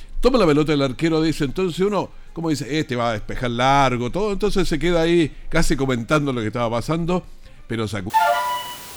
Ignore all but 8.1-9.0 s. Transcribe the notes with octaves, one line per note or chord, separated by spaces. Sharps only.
A5
F5
D5
B5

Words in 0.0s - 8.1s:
Toma la pelota el arquero, dice entonces uno como dice, este va a despejar largo, todo. Entonces se queda ahí casi comentando lo que estaba pasando, pero sacó